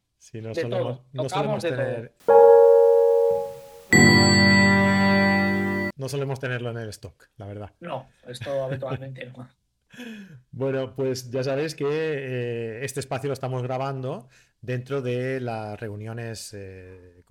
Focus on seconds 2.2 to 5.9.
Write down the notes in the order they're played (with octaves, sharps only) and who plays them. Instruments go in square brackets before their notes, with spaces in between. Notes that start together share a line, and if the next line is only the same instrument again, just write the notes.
[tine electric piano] A#4 C#5 G#5
[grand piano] G2 A#2 D3 [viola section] G3 [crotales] B6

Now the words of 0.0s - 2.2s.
Sí, no, solemos, no, solemos tener,